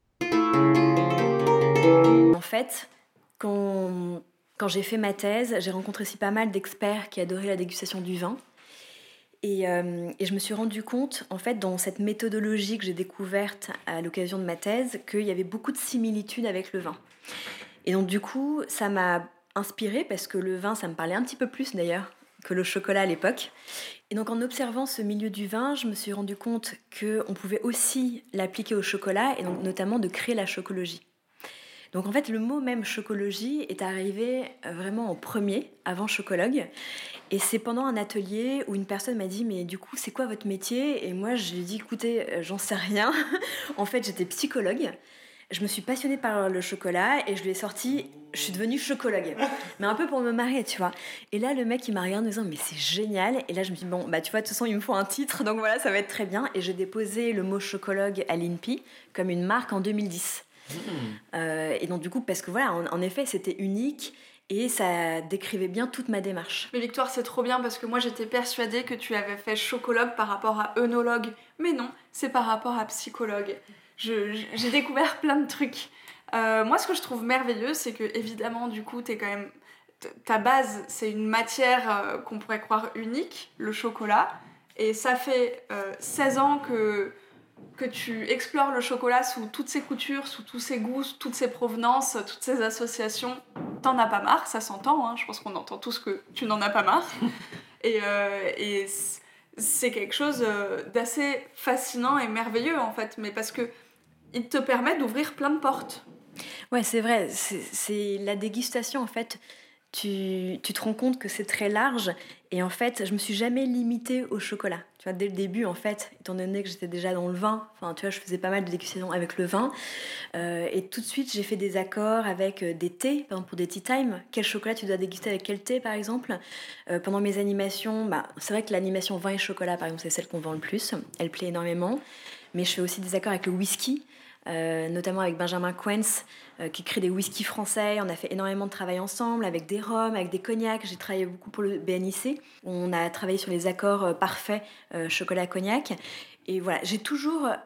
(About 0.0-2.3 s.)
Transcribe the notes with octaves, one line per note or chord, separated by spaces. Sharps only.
F4
A3 E4
C#3
C#3 F4
F3
A4
A#3 G4
C#3
A#4
C#3
A4
E3
A#3 A#4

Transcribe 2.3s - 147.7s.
en fait, quand, quand j'ai fait ma thèse, j'ai rencontré aussi pas mal d'experts qui adoraient la dégustation du vin. Et, euh, et, je me suis rendu compte, en fait, dans cette méthodologie que j'ai découverte à l'occasion de ma thèse, qu'il y avait beaucoup de similitudes avec le vin. Et donc, du coup, ça m'a inspirée parce que le vin, ça me parlait un petit peu plus d'ailleurs que le chocolat à l'époque. Et donc en observant ce milieu du vin, je me suis rendu compte qu'on pouvait aussi l'appliquer au chocolat et donc notamment de créer la chocologie. Donc en fait, le mot même chocologie est arrivé euh, vraiment en premier, avant chocologue. Et c'est pendant un atelier où une personne m'a dit Mais du coup, c'est quoi votre métier? Et moi, je lui ai dit Écoutez, euh, j'en sais rien. en fait, j'étais psychologue je me suis passionnée par le chocolat et je lui ai sorti, je suis devenue chocologue. Mais un peu pour me marier, tu vois. Et là, le mec, il m'a regardé en me disant, mais c'est génial. Et là, je me suis dit, bon, bah, tu vois, de toute façon, il me faut un titre, donc voilà, ça va être très bien. Et j'ai déposé le mot chocologue à l'INPI comme une marque en 2010. Mmh. Euh, et donc, du coup, parce que voilà, en, effet, c'était unique. Et ça décrivait bien toute ma démarche. Mais Victoire, c'est trop bien parce que moi j'étais persuadée que tu avais fait chocologue par rapport à œnologue. Mais non, c'est par rapport à psychologue j'ai découvert plein de trucs. Euh, moi, ce que je trouve merveilleux, c'est que, évidemment, du coup, es quand même. Ta base, c'est une matière euh, qu'on pourrait croire unique, le chocolat. Et ça fait 16 euh, ans que, que tu explores le chocolat sous toutes ses coutures, sous tous ses goûts, sous toutes ses provenances, toutes ses associations. T'en as pas marre, ça s'entend, hein. je pense qu'on entend tous que tu n'en as pas marre. et, et c'est quelque chose d'assez fascinant et merveilleux en fait, mais parce que il te permet d'ouvrir plein de portes. Ouais, c'est vrai. C'est la dégustation, en fait, tu, tu te rends compte que c'est très large. Et en fait, je me suis jamais limitée au chocolat. Tu vois, dès le début, en fait, étant donné que j'étais déjà dans le vin, enfin, tu vois, je faisais pas mal de dégustations avec le vin. Euh, et tout de suite, j'ai fait des accords avec euh, des thés, par exemple pour des tea time. Quel chocolat tu dois déguster avec quel thé, par exemple? Euh, Pendant mes animations, bah, c'est vrai que l'animation vin et chocolat, par exemple, c'est celle qu'on vend le plus. Elle plaît énormément. Mais je fais aussi des accords avec le whisky. Euh, notamment avec Benjamin Quens, euh, qui crée des whiskies français. On a fait énormément de travail ensemble, avec des rhums, avec des cognacs. J'ai travaillé beaucoup pour le BNIC. On a travaillé sur les accords euh, parfaits chocolat-cognac. Et voilà, j'ai toujours